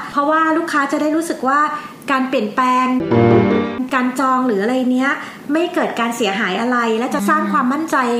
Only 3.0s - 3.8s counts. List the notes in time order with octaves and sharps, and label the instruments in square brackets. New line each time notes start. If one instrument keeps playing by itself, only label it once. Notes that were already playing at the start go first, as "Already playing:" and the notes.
Already playing: [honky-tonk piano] E3 G3
[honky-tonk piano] G2 [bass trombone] A#2
[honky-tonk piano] G3
A#3